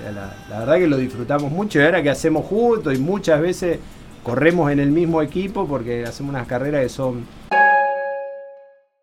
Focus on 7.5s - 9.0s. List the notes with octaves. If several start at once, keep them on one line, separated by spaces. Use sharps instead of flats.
C#5 G#5